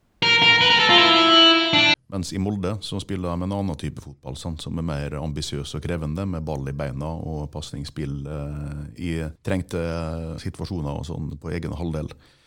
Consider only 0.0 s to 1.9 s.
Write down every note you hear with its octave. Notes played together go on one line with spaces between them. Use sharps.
A#4
A#4
B4
A#4
A4
F4
E4
D4